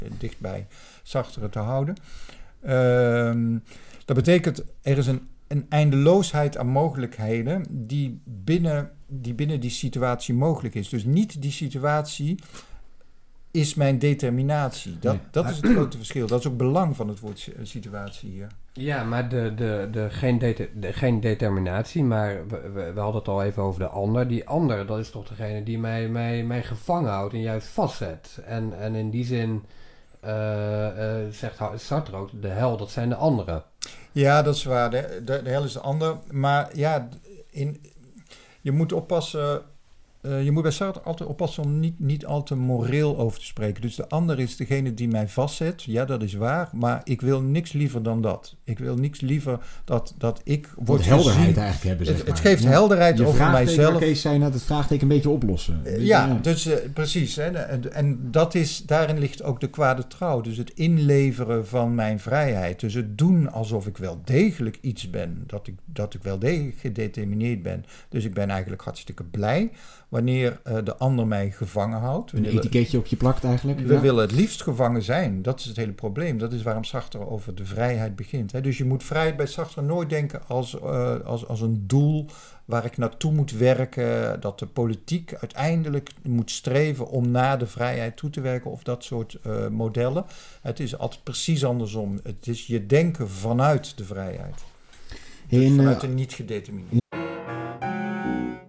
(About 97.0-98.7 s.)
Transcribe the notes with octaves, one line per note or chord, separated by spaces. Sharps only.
F#1 E3 F4 C#5
B2 G#3 D4 F4
C3 F3 F#3 G#3 G5
B1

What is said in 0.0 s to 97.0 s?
dicht bij Sartre te houden. Ehm, dat betekent, er is een, een eindeloosheid aan mogelijkheden die binnen, die binnen die situatie mogelijk is. Dus niet die situatie is mijn determinatie. Dat, Nee. dat is het grote verschil. Dat is ook belang van het woord si- situatie hier. Ja, maar de, de, de, geen, de, geen determinatie, maar we, we, we hadden het al even over de ander. Die ander, dat is toch degene die mij, mij, mij gevangen houdt en juist vastzet. En, en in die zin eh, eh, zegt Sartre ook, de hel, dat zijn de anderen. Ja, dat is waar. De, de, de hel is de ander. Maar ja, in, je moet oppassen eh, je moet bij Sartre altijd oppassen om niet, niet al te moreel over te spreken. Dus de ander is degene die mij vastzet. Ja, dat is waar. Maar ik wil niks liever dan dat. Ik wil niks liever dat, dat ik Wat word helderheid gezien- eigenlijk hebben, zeg Het, maar. het geeft Ja. helderheid over mijzelf. Kees zei net, het vraagteken een beetje oplossen. Eh, Ja, dus eh, precies. Hè, en, en dat is, daarin ligt ook de kwade trouw. Dus het inleveren van mijn vrijheid. Dus het doen alsof ik wel degelijk iets ben. Dat ik, dat ik wel degelijk gedetermineerd ben. Dus ik ben eigenlijk hartstikke blij wanneer eh, de ander mij gevangen houdt. Een etiketje op je plakt eigenlijk. we ja. willen het liefst gevangen zijn. Dat is het hele probleem. Dat is waarom Sartre over de vrijheid begint. Hè. Dus je moet vrijheid bij Sartre nooit denken als, eh, als, als een doel waar ik naartoe moet werken. Dat de politiek uiteindelijk moet streven om naar de vrijheid toe te werken of dat soort eh, modellen. Het is altijd precies andersom. Het is je denken vanuit de vrijheid. Dus en, vanuit eh, de niet gedetermineerd.